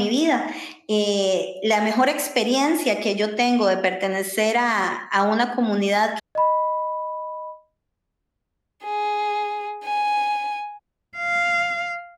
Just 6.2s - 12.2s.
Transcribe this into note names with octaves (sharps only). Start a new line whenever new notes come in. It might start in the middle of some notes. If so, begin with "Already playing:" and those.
D#5 B5
G#4
G#5
F5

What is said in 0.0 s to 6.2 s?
mi vida. Eh, la mejor experiencia que yo tengo de pertenecer a, a, una comunidad